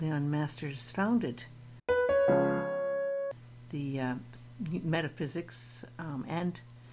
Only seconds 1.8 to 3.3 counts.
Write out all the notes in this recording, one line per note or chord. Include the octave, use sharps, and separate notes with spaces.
B4
C#5
C#2 C#3 F3